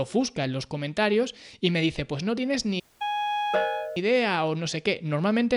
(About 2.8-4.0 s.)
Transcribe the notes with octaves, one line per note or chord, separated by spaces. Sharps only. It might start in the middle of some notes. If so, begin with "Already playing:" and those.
G#5
A#4 C5 D#5